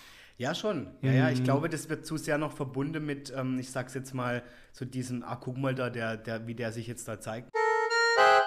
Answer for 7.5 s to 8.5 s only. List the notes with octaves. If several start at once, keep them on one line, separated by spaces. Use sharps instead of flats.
A4 A#4
A#4 F6
G#4 C5 E5 G5 F#6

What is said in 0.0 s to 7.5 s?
Ja, schon. Ja, ja, ich glaube, das wird zu sehr noch verbunden mit, ähm, ich sag's jetzt mal, so diesem, ah, guck mal da, der, der, wie der sich jetzt da zeigt